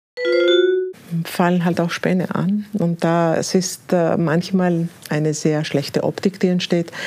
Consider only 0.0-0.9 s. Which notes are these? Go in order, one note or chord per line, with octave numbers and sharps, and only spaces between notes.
B4
F4
C5
F4
F#4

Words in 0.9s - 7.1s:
fallen halt auch Späne an. Und da es ist äh, manchmal eine sehr schlechte Optik, die entsteht.